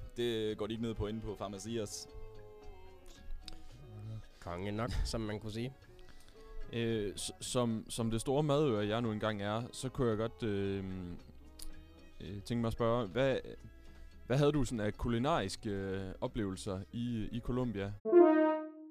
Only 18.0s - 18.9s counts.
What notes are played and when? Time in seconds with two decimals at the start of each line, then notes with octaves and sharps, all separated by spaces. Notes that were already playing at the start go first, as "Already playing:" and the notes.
18.05 A3
18.12 F4
18.19 D#4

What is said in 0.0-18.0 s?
Det går de ikke ned på inde på Pharmacias. Konge nok, som man kunne sige. Øh, som, som det store madøre, jeg nu engang er, så kunne jeg godt øh, øh, tænke mig at spørge, hvad, hvad havde du sådan af kulinariske øh, oplevelser i, i Colombia?